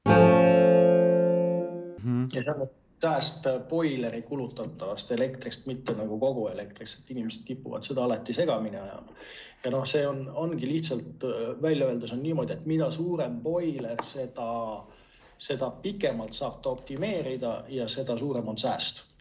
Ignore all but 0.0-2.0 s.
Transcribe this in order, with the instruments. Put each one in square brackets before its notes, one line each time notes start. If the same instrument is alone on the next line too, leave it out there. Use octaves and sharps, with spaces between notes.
[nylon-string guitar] F3 A3 C#4